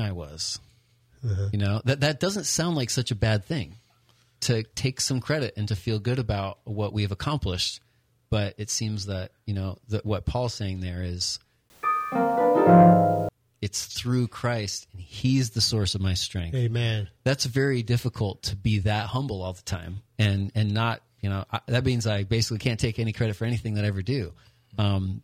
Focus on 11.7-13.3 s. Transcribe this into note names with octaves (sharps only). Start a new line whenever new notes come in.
D6 D#6 G6 A6 D7
A#3 C4
D4 B4
A3 D#4 F4 G4 A4
G#2 F3 F4 C5 F5 D#7
E3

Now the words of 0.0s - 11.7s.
I was. Uh-huh. You know, that, that doesn't sound like such a bad thing to take some credit and to feel good about what we've accomplished. But it seems that, you know, that what Paul's saying there is